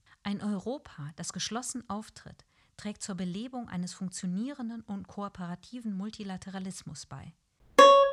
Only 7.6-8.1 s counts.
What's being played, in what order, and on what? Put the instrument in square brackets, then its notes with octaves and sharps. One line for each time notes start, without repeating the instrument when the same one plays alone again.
[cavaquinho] C#5